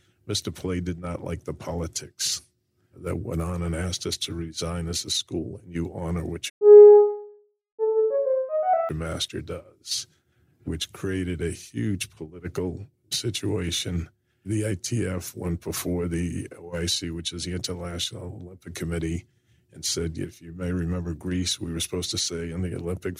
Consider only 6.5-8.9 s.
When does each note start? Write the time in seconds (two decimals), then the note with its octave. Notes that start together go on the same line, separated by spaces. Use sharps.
6.61 G#4
7.79 A4
7.94 A4
8.10 C#5
8.25 C5
8.49 D#5
8.63 F#5
8.73 E5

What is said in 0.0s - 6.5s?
Mr. Pillay did not like the politics that went on and asked us to resign as a school and you honor what